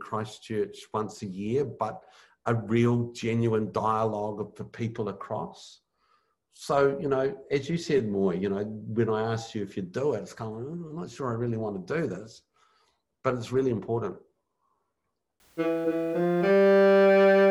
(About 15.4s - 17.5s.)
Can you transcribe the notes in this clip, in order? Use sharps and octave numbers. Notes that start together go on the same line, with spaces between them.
E3
E3
F3
G3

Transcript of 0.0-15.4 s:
Christchurch once a year, but a real genuine dialogue for people across. So, you know, as you said, Moy, you know, when I asked you if you do it, it's kind of, mm, I'm not sure I really want to do this, but it's really important.